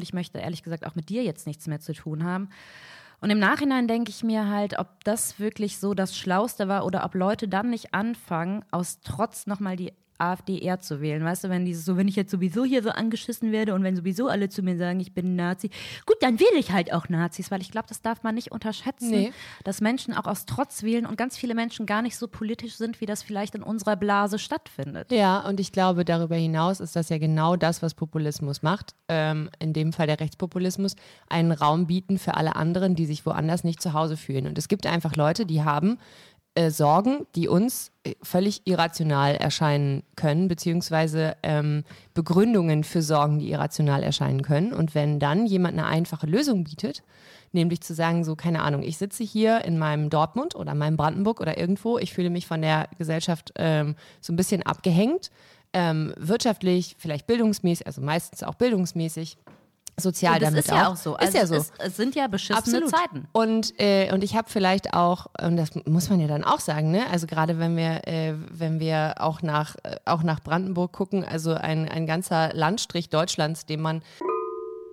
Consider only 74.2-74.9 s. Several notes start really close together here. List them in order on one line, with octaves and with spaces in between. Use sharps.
F4 F#4 A4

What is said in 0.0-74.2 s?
ich möchte ehrlich gesagt auch mit dir jetzt nichts mehr zu tun haben. Und im Nachhinein denke ich mir halt, ob das wirklich so das Schlauste war oder ob Leute dann nicht anfangen, aus Trotz nochmal die AfD eher zu wählen. Weißt du, wenn dieses so, wenn ich jetzt sowieso hier so angeschissen werde und wenn sowieso alle zu mir sagen, ich bin ein Nazi, gut, dann wähle ich halt auch Nazis, weil ich glaube, das darf man nicht unterschätzen, nee. dass Menschen auch aus Trotz wählen und ganz viele Menschen gar nicht so politisch sind, wie das vielleicht in unserer Blase stattfindet. Ja, und ich glaube, darüber hinaus ist das ja genau das, was Populismus macht, ähm, in dem Fall der Rechtspopulismus, einen Raum bieten für alle anderen, die sich woanders nicht zu Hause fühlen. Und es gibt einfach Leute, die haben äh, Sorgen, die uns äh, völlig irrational erscheinen können, beziehungsweise ähm, Begründungen für Sorgen, die irrational erscheinen können. Und wenn dann jemand eine einfache Lösung bietet, nämlich zu sagen, so keine Ahnung, ich sitze hier in meinem Dortmund oder meinem Brandenburg oder irgendwo, ich fühle mich von der Gesellschaft ähm, so ein bisschen abgehängt ähm, wirtschaftlich, vielleicht bildungsmäßig, also meistens auch bildungsmäßig sozial Und das damit ist ja auch. auch so. ist ja so. Es, es sind ja beschissene Zeiten. Und, äh, und ich habe vielleicht auch, und das muss man ja dann auch sagen, ne? Also gerade wenn wir, äh, wenn wir auch nach, äh, auch nach Brandenburg gucken, also ein, ein ganzer Landstrich Deutschlands, den man